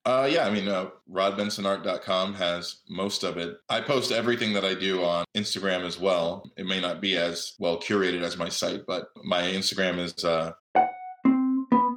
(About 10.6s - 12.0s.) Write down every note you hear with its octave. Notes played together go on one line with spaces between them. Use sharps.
F#5
C4
B3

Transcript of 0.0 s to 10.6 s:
Uh, yeah, I mean, uh, rodbensonart.com has most of it. I post everything that I do on Instagram as well. It may not be as well curated as my site, but my Instagram is uh,